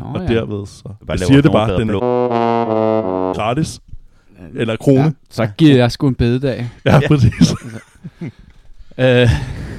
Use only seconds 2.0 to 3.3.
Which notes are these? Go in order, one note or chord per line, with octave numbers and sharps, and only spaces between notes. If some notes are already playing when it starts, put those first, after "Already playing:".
Already playing: B2
A#2
A2
F#2